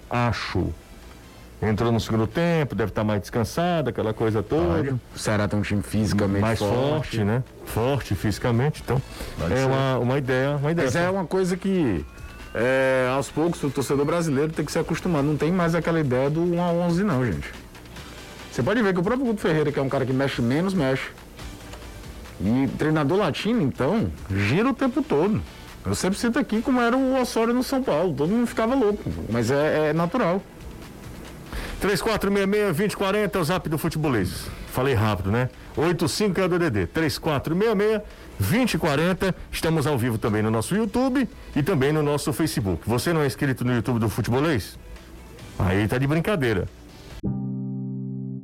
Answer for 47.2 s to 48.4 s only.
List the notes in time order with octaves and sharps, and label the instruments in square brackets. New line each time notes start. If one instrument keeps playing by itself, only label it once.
[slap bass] C3 G3 D4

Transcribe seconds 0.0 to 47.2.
Acho. Entrou no segundo tempo, deve estar mais descansado, aquela coisa toda. O Ceará tem um time fisicamente mais forte, forte né? Forte fisicamente, então Pode é uma, uma ideia, uma ideia. Mas é uma coisa que é, aos poucos o torcedor brasileiro tem que se acostumar. Não tem mais aquela ideia do 1 a 11 não, gente. Você pode ver que o próprio Guto Ferreira, que é um cara que mexe menos, mexe. E treinador latino, então, gira o tempo todo. Eu sempre cito aqui como era o Osório no São Paulo. Todo mundo ficava louco, mas é, é natural. 3466-2040 é o zap do futebolês. Falei rápido, né? 85 é o DDD. 3466-2040. Estamos ao vivo também no nosso YouTube e também no nosso Facebook. Você não é inscrito no YouTube do Futebolês? Aí tá de brincadeira.